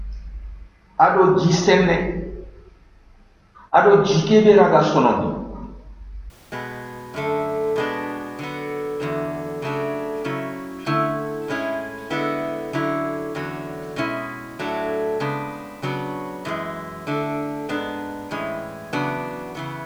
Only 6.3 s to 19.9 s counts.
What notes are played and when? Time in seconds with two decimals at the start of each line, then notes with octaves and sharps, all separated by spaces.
6.52 B2 G#3 B3
7.14 F#2 D3 A3
7.76 B2 G#3 B3 D4
8.39 D3 F#3 B3
9.00 E2 D3 F#3
9.62 C#3 F#3 A3 D4
10.24 C#3 F#3 C#4 E4
10.86 D3 A3 C#4 E4
11.48 A2 G#3 C#4 E4
12.10 D3 G#3 B3 E4
12.73 D3 F#3 C#4 E4
13.35 E2 D3 F#3 C#4
13.96 B2 G#3 C#4 E4
14.59 A2 F#3 A3 D4
15.20 C#3 G#3 B3 D4
15.82 C#3 F#3 B3 D4
16.45 F#2 E3 G#3
17.07 D3 A3 D4
17.69 G#2 G#3 B3 D4
18.31 A2 E3 G#3 C#4
18.93 E2 C#3 F#3 B3 D4
19.55 C#3 E3 B3